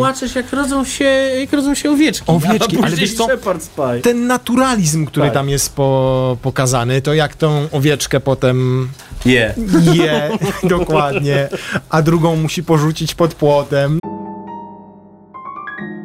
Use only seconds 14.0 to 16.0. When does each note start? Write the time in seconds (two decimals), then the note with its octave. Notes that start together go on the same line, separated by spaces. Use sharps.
14.03 A1 G2 E3 G#3 A5
14.25 A5
14.47 A#5
15.34 C6
15.45 C#6
15.56 D6
15.67 G#6
15.78 G#1 G#2 F3 A#6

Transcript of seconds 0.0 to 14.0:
płaczesz, jak rodzą się, jak rodzą się owieczki. Owieczki, a ale wiesz co? Ten naturalizm, który Tak. tam jest po, pokazany, to jak tą owieczkę potem Je. je, dokładnie, a drugą musi porzucić pod płotem.